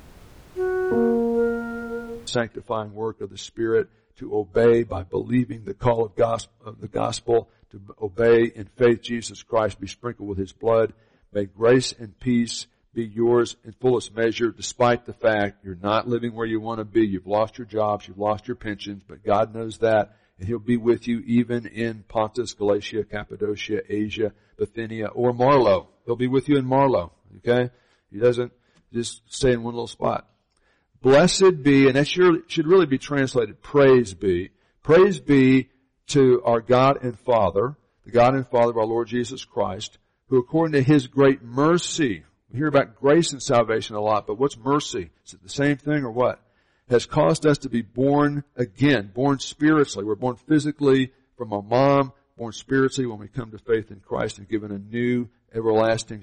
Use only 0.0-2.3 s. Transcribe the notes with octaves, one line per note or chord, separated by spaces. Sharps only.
F#4
A#3
A#4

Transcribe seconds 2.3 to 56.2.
sanctifying work of the Spirit to obey by believing the call of, gospel, of the gospel, to obey in faith Jesus Christ, be sprinkled with His blood, May grace and peace be yours in fullest measure despite the fact you're not living where you want to be. You've lost your jobs, you've lost your pensions, but God knows that and He'll be with you even in Pontus, Galatia, Cappadocia, Asia, Bithynia, or Marlow. He'll be with you in Marlow, okay? He doesn't just stay in one little spot. Blessed be, and that should really be translated, praise be. Praise be to our God and Father, the God and Father of our Lord Jesus Christ, who according to his great mercy, we hear about grace and salvation a lot, but what's mercy? Is it the same thing or what? Has caused us to be born again, born spiritually. We're born physically from our mom, born spiritually when we come to faith in Christ and given a new everlasting